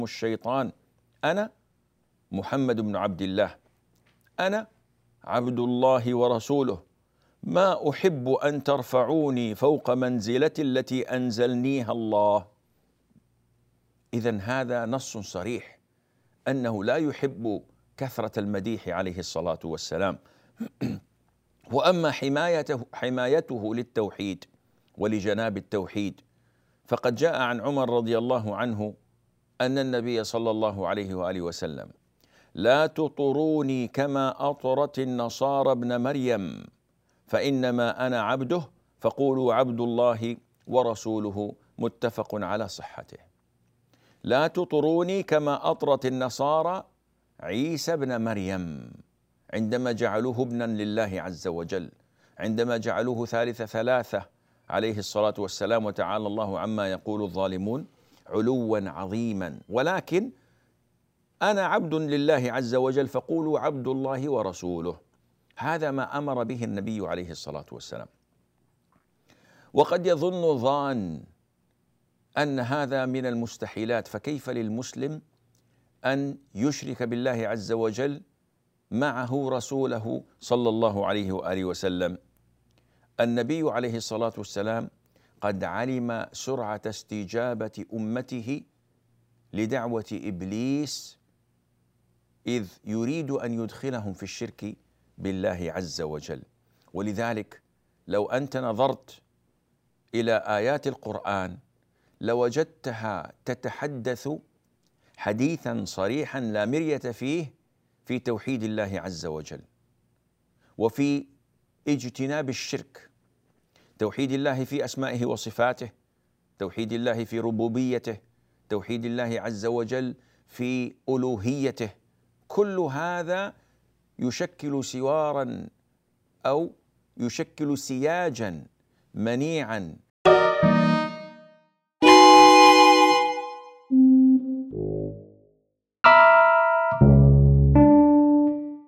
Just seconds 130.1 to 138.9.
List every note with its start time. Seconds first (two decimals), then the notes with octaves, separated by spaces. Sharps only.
130.26 F#4 A#4 D5 D#5
130.63 E3 G3 A#3 D#4
132.02 D#4 F#4 B4 G#5 C6
133.91 C4
134.39 C4
134.72 G#1
136.04 E5 A#5 B5 D6 E6 F6
137.01 C#2
137.75 D4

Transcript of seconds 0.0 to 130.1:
الشيطان. أنا محمد بن عبد الله. أنا عبد الله ورسوله. ما أحب أن ترفعوني فوق منزلتي التي أنزلنيها الله. اذا هذا نص صريح أنه لا يحب كثرة المديح عليه الصلاة والسلام. وأما حمايته حمايته للتوحيد ولجناب التوحيد. فقد جاء عن عمر رضي الله عنه أن النبي صلى الله عليه وآله وسلم لا تطروني كما أطرت النصارى ابن مريم فإنما أنا عبده فقولوا عبد الله ورسوله متفق على صحته. لا تطروني كما أطرت النصارى عيسى ابن مريم عندما جعلوه ابنا لله عز وجل عندما جعلوه ثالث ثلاثة عليه الصلاة والسلام وتعالى الله عما يقول الظالمون علوا عظيما. ولكن أنا عبد لله عز وجل فقولوا عبد الله ورسوله. هذا ما أمر به النبي عليه الصلاة والسلام. وقد يظن ظان أن هذا من المستحيلات فكيف للمسلم أن يشرك بالله عز وجل معه رسوله صلى الله عليه وآله وسلم؟ النبي عليه الصلاة والسلام قد علم سرعة استجابة أمته لدعوة إبليس إذ يريد أن يدخلهم في الشرك بالله عز وجل. ولذلك لو أنت نظرت إلى آيات القرآن لوجدتها تتحدث حديثا صريحا لا مرية فيه في توحيد الله عز وجل. وفي اجتناب الشرك. توحيد الله في أسمائه وصفاته توحيد الله في ربوبيته توحيد الله عز وجل في ألوهيته. كل هذا يشكل سوارا أو يشكل سياجا منيعا